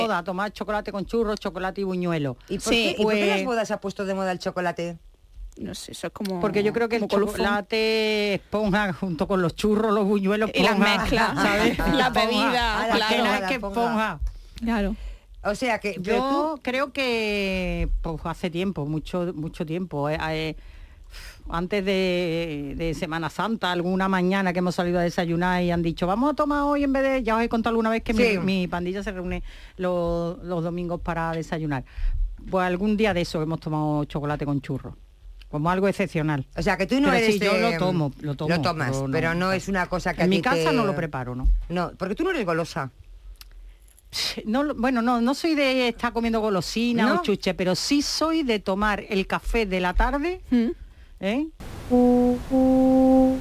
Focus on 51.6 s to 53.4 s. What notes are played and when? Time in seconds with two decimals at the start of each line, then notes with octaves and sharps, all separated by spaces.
51.91 B3
52.52 C4